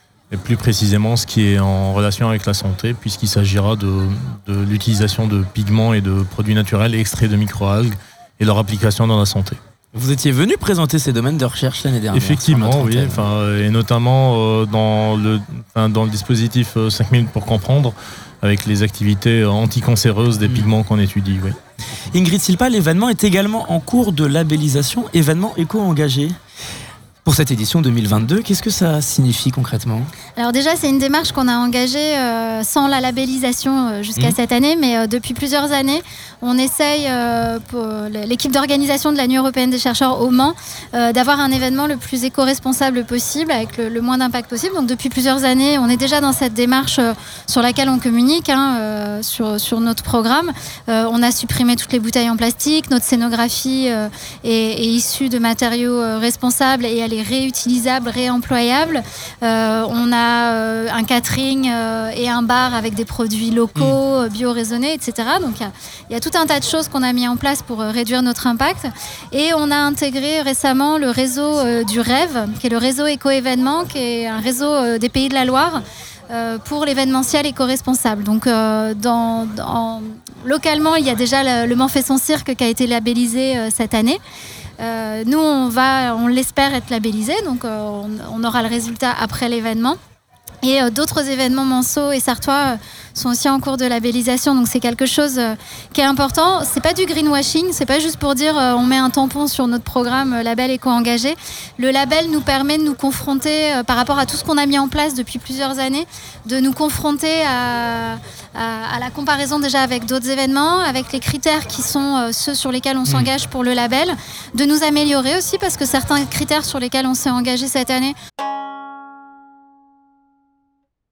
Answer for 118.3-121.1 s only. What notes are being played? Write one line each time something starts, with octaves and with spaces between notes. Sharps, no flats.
G#3 C#4